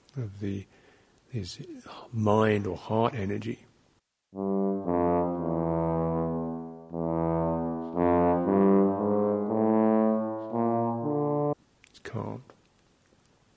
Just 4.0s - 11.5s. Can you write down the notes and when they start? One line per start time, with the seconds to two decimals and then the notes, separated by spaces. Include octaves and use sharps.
4.35 G2
4.86 F2
5.38 E2
6.93 E2
7.96 F2
8.47 G2
8.98 G#2
9.49 A2
10.53 A#2
11.04 D3